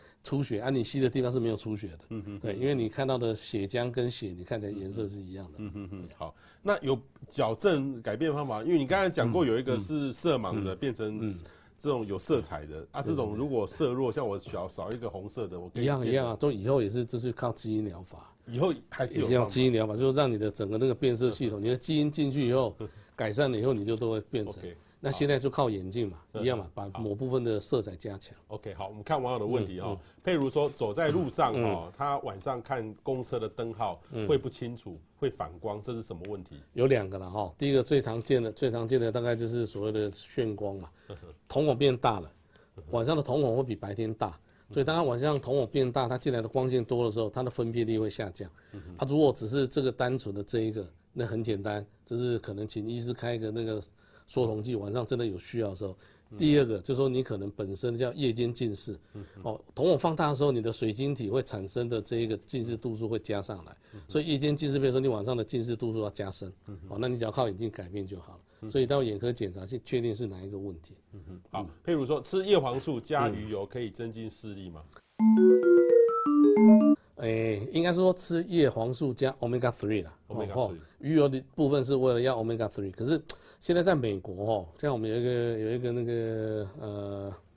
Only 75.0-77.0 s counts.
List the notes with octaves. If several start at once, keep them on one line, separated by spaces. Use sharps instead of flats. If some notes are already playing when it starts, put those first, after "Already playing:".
A3
F#4
B4
F4
B4
A#4
E6
D4
G#4
A3
D#5
D4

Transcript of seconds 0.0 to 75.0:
出血，啊，你吸的地方是没有出血的。嗯哼，对，因为你看到的血浆跟血，你看起来颜色是一样的。嗯哼哼，好，那有矫正改变方法？因为你刚才讲过有一个是色盲的变成。这种有色彩的啊，这种如果色弱，像我少少一个红色的，我一样一样啊，都以后也是就是靠基因疗法，以后还是有基因疗法，就是让你的整个那个变色系统， 你的基因进去以后改善了以后，你就都会变成。那现在就靠眼镜嘛，一样嘛，把某部分的色彩加强。OK，好，我们看网友的问题哈，譬如说走在路上哦，他晚上看公车的灯号 会不清楚，会反光，这是什么问题？有两个了哈，第一个最常见的、最常见的大概就是所谓的眩光嘛，瞳孔变大了，晚上的瞳孔会比白天大，所以当他晚上瞳孔变大，它进来的光线多的时候，它的分辨率会下降。它如果只是这个单纯的这一个，那很简单，就是可能请医师开一个那个。缩瞳剂晚上真的有需要的时候，第二个就是说你可能本身叫夜间近视，哦，瞳孔放大的时候，你的水晶体会产生的这一个近视度数会加上来，所以夜间近视，比如说你晚上的近视度数要加深，哦，那你只要靠眼镜改变就好了。所以到眼科检查去确定是哪一个问题。嗯哼，好，譬如说吃叶黄素加鱼油可以增进视力吗？